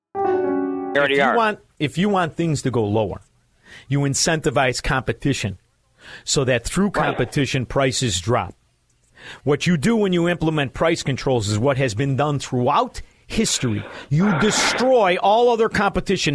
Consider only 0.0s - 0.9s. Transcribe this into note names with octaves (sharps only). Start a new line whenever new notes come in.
G4
F#4
D4
C#4